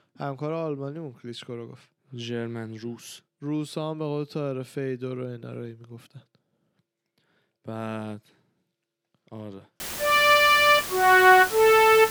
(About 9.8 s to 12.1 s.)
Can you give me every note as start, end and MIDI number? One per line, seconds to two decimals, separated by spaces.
10.00 10.78 74
10.91 11.42 66
11.52 12.03 69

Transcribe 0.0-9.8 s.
همکار آلمانیمون کلیچکو رو گفت. ژرمن روس. روس هم به قول تاره فیدور و اینا رو می‌گفتن. بعد آره.